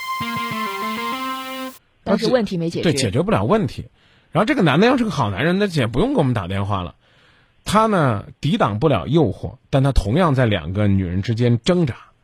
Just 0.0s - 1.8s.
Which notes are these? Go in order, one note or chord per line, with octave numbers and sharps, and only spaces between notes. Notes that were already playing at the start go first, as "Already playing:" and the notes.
Already playing: C6
A#3
A#3
A3
G3
A3
A#3
C4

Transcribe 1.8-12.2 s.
但是问题没解决。对，解决不了问题。然后这个男的要是个好男人，那姐不用给我们打电话了。他呢抵挡不了诱惑，但他同样在两个女人之间挣扎，